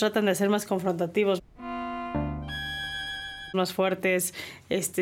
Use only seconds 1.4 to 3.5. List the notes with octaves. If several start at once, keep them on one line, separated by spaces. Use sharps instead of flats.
B3 F4
D2 D4
G5 G6 G#6